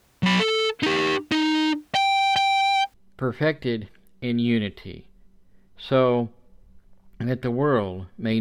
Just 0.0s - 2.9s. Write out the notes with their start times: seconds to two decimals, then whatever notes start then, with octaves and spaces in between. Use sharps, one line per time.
0.23 F#3 B5
0.39 A4
0.83 D#4 G4
1.32 D#4
1.95 G5
2.36 G5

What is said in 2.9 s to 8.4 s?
perfected in unity, so that the world may